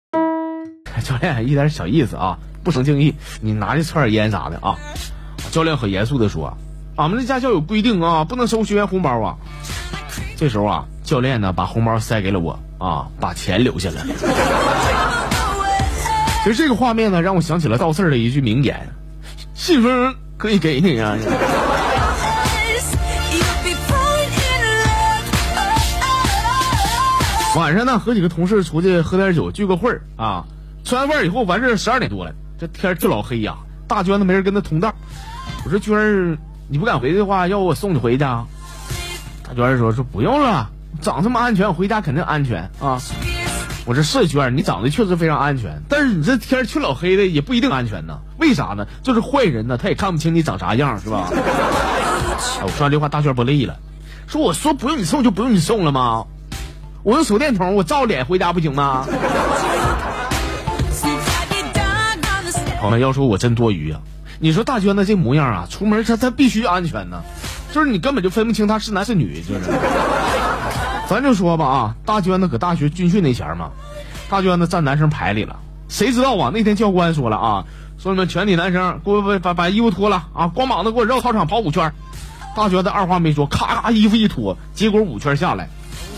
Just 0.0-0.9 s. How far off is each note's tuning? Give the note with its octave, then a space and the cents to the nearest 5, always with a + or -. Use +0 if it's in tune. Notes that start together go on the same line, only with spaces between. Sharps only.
E4 -40